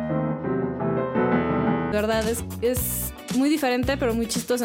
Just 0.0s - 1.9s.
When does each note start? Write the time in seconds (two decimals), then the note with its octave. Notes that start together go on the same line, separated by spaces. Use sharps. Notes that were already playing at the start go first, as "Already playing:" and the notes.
Already playing: D#2 D#5
0.09 D#3 A3 C4 C5
0.27 E2
0.44 C3 F#3 C4
0.61 E2
0.79 C3 E3 A3
0.97 E2 C5
1.15 B2 F#3 B3 A4
1.31 E2 A4
1.49 C3 D#3 G3
1.66 E2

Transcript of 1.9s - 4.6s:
verdad. Es, es muy diferente, pero muy chistosa.